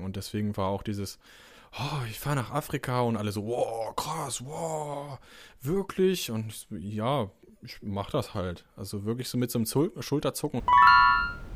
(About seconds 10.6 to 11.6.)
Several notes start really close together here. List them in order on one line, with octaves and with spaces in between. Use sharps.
B5 C#6 A6 E6 F6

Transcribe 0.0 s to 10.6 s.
Und deswegen war auch dieses, oh, ich fahre nach Afrika und alle so, wow, krass, wow, wirklich? Und ich ja, ich mach das halt. Also wirklich so mit so einem Schulterzucken.